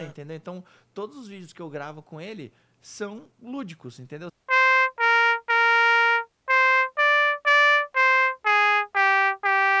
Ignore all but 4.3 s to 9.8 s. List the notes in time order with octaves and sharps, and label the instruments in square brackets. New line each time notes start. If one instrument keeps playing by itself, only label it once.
[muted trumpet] C5
A#4
A#4
C5
D5
D5
C5
G#4
G4
G4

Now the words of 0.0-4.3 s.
É. entendeu? Então, todos os vídeos que eu gravo com ele são lúdicos, entendeu?